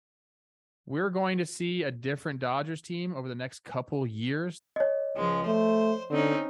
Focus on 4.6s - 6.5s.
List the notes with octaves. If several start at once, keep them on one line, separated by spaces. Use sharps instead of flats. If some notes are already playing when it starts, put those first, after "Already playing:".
C#5 D#5
C#2 F3 G#3
A3 C5
D3 C4 C#4 D#4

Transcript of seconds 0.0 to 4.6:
we're going to see a different Dodgers team over the next couple years.